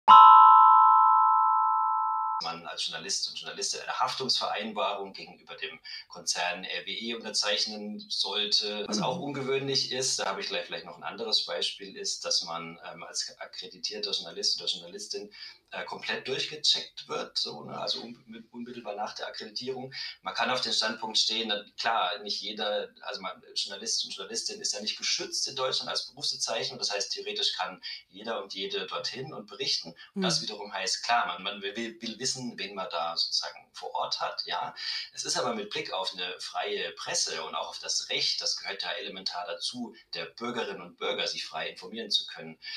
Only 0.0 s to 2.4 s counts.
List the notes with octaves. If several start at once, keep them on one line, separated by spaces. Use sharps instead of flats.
A5 B5 C6 E6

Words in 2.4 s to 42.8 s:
man als Journalist und Journalistin eine Haftungsvereinbarung gegenüber dem Konzern RWE unterzeichnen sollte, was auch ungewöhnlich ist. Da habe ich gleich vielleicht noch ein anderes Beispiel ist, dass man ähm, als akkreditierter Journalist oder Journalistin äh, komplett durchgecheckt wird, so, ne? also un unmittelbar nach der Akkreditierung. Man kann auf den Standpunkt stehen, klar, nicht jeder, also man, Journalist und Journalistin ist ja nicht geschützt in Deutschland als Berufsbezeichnung. Das heißt, theoretisch kann jeder und jede dorthin und berichten. Und mhm. das wiederum heißt, klar, man, man will, will, wissen, wen man da sozusagen vor Ort hat. Ja, es ist aber mit Blick auf eine freie Presse und auch auf das Recht, das gehört ja elementar dazu, der Bürgerinnen und Bürger sich frei informieren zu können,